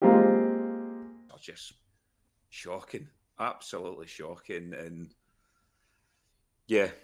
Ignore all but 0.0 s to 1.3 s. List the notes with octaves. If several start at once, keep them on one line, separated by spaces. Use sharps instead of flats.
G#3 A#3 C4 F4 G4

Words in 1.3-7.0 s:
are just shocking absolutely shocking. And yeah,